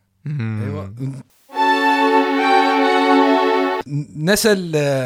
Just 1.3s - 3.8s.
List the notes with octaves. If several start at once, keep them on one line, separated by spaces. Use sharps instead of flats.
C#4 F#4 A4 A5
G5
F#5
E5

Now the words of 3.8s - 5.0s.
نسى ال-